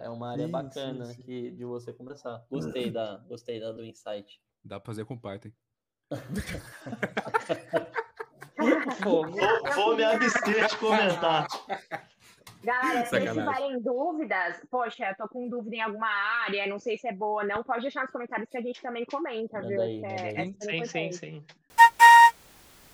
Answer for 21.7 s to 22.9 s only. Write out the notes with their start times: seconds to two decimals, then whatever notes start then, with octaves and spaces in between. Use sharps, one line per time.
21.79 A#5
22.00 A#5